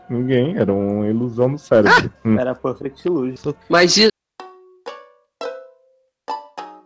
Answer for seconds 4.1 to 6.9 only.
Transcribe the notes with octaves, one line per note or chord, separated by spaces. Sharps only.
F#4
B4 C#5 D5
B4 C5 E5
D5 A5 B5
F#3 D#4 G#4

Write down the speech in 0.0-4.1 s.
Ninguém. Era uma ilusão do cérebro. Hum. Era Perfect Illusion. Mas,